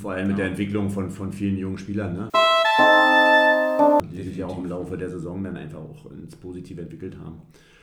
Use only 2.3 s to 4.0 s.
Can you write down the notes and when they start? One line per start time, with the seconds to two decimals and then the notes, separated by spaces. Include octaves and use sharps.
2.34 E5 C6
2.65 A5
2.79 C4 D#4
3.79 D4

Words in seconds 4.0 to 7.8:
die Definitiv. sich ja auch im Laufe der Saison dann einfach auch ins Positive entwickelt haben.